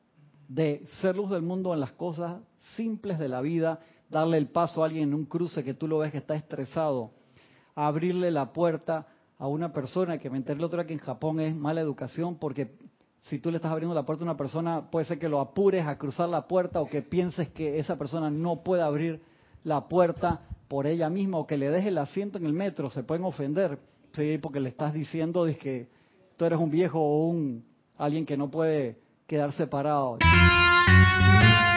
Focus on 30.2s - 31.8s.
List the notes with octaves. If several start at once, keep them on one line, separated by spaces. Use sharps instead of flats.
E2 E4
F2 F4
F#2 F#4
F#2
G2
G#2
A2 F4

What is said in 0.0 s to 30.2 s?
de ser luz del mundo en las cosas simples de la vida, darle el paso a alguien en un cruce que tú lo ves que está estresado, abrirle la puerta a una persona que me enteré el otro día que en Japón es mala educación porque si tú le estás abriendo la puerta a una persona puede ser que lo apures a cruzar la puerta o que pienses que esa persona no puede abrir la puerta por ella misma o que le deje el asiento en el metro, se pueden ofender, sí, porque le estás diciendo que tú eres un viejo o un alguien que no puede quedar separado.